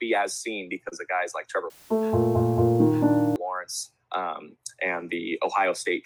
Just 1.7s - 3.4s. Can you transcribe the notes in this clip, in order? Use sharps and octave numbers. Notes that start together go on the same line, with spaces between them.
A3
A#2
A#2
A#2
D#3
D4